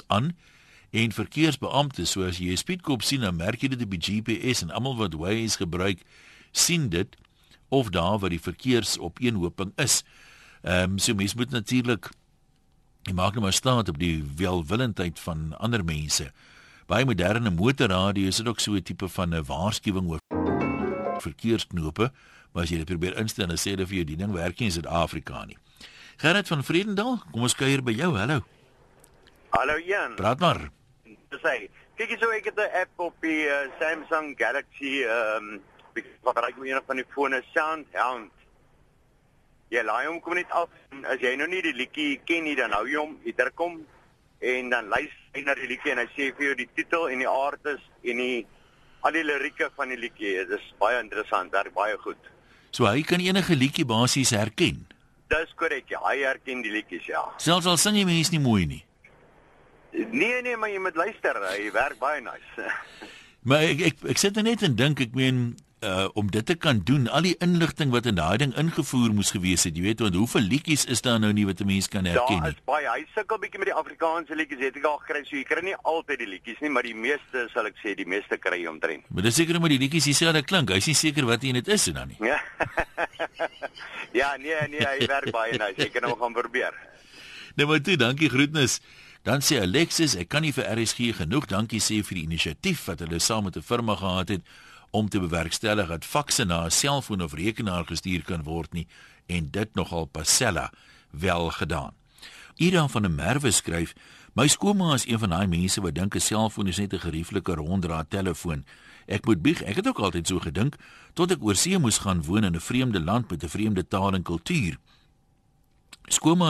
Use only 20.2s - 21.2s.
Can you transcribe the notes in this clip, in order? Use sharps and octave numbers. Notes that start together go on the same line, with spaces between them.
F2 A#3 C4 D#4
B1 C#3 G3 G4
D#2 C5 E6 C#7 E7
G#3 F#4 G4
C#5
C5 F5